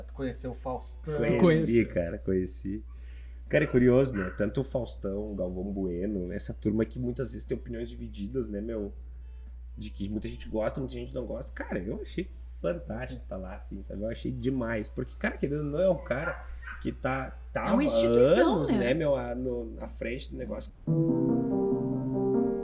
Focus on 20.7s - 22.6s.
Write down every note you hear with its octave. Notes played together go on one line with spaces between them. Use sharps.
E3
C3
A#3
G3
C3
C3
G3
A#3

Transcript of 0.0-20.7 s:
Tu conheceu o Faustão. Conheci, conheço. cara, conheci. Cara, é curioso, né? Tanto o Faustão, o Galvão Bueno, essa turma que muitas vezes tem opiniões divididas, né, meu? De que muita gente gosta, muita gente não gosta. Cara, eu achei fantástico estar lá, assim, sabe? Eu achei demais. Porque, cara, querendo não é um cara que tá, tá É uma instituição, anos, né? né, meu, a- no- na frente do negócio.